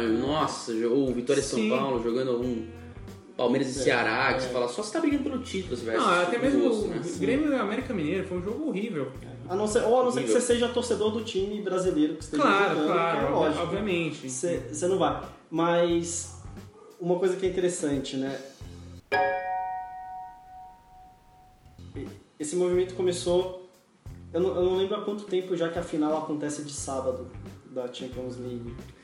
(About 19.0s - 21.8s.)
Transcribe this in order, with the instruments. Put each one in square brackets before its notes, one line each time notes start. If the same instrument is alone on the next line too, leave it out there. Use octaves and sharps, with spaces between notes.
[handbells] G#4 C#5 G#6 [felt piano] F#5 A#5 D7